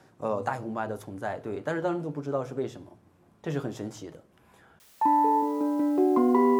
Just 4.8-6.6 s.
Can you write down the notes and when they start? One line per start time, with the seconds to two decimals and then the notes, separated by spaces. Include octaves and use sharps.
5.01 A5
5.05 D4 B5
5.24 A4
5.42 D4
5.61 D4
5.79 D4
5.98 F#4
6.16 B3 C6
6.35 G4 B5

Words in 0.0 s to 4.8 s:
呃大红斑的存在，对，但是当时都不知道是为什么，这是很神奇的。